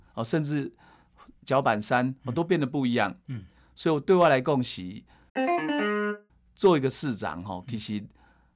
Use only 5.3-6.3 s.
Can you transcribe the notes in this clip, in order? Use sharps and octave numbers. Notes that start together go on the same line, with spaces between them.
C4
F4
D#3
D4
G#3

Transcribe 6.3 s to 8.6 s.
做一个市长哈，其实